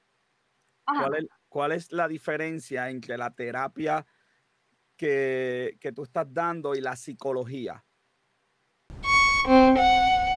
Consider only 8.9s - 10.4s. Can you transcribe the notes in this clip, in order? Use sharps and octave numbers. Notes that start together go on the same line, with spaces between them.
C#6
C4
F#5